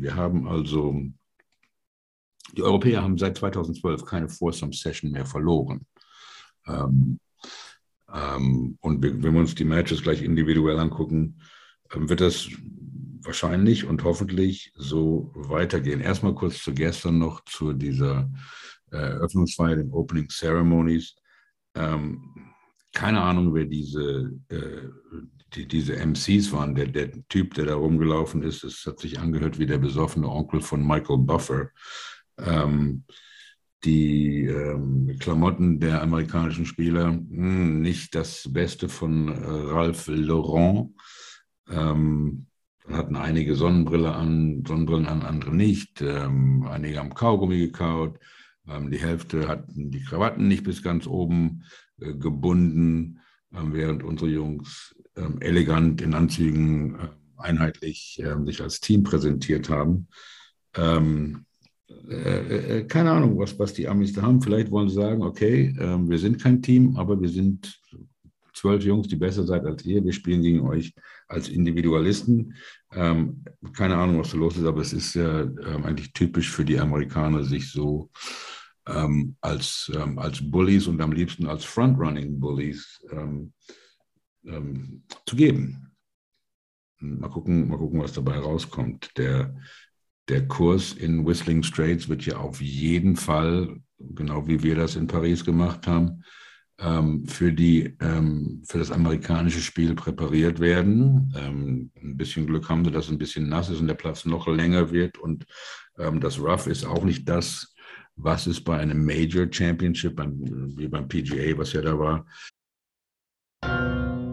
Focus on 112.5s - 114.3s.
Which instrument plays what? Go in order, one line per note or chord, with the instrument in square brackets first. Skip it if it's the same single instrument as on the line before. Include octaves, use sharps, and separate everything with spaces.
[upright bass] C#2 F#2 [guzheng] B2 F3 [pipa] F4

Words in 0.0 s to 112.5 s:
Wir haben also, die Europäer haben seit 2012 keine Foursome Session mehr verloren. Ähm, ähm, und wenn wir uns die Matches gleich individuell angucken, ähm, wird das wahrscheinlich und hoffentlich so weitergehen. Erstmal kurz zu gestern noch zu dieser äh, Eröffnungsfeier, den Opening Ceremonies. Ähm, keine Ahnung, wer diese, äh, die, diese MCs waren. Der, der Typ, der da rumgelaufen ist, es hat sich angehört wie der besoffene Onkel von Michael Buffer. Ähm, die ähm, Klamotten der amerikanischen Spieler, mh, hm, nicht das Beste von äh, Ralph Laurent. Ähm, hatten einige Sonnenbrille an, Sonnenbrillen an, andere nicht. Ähm, einige haben Kaugummi gekaut. Ähm, die Hälfte hatten die Krawatten nicht bis ganz oben äh, gebunden, während unsere Jungs ähm, elegant in Anzügen äh, einheitlich ähm, sich als Team präsentiert haben. Ähm, äh, äh, keine Ahnung, was, was die Amis da haben. Vielleicht wollen sie sagen, okay, äh, wir sind kein Team, aber wir sind zwölf Jungs, die besser seid als ihr. Wir spielen gegen euch als Individualisten. Ähm, keine Ahnung, was da los ist, aber es ist ja ähm, eigentlich typisch für die Amerikaner, sich so ähm, als, ähm, als Bullies und am liebsten als Frontrunning Bullies ähm, ähm, zu geben. Mal gucken, mal gucken, was dabei rauskommt. Der, der Kurs in Whistling Straits wird ja auf jeden Fall, genau wie wir das in Paris gemacht haben, ähm, für, die, ähm, für das amerikanische Spiel präpariert werden. Ein bisschen Glück haben sie, dass es ein bisschen nass ist und der Platz noch länger wird. Und das Rough ist auch nicht das, was ist bei einem Major Championship, beim, wie beim PGA, was ja da war,